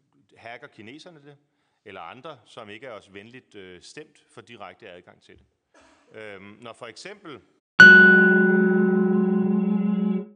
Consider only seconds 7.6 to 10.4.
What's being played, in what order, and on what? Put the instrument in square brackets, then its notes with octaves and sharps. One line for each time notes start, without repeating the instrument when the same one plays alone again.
[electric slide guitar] F#3 G#3 [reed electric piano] F#6